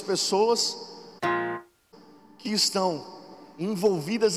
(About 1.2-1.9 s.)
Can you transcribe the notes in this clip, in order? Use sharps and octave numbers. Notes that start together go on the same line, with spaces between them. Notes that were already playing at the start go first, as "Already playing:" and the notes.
A#2 F3 G#3 F4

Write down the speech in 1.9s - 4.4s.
que estão envolvidas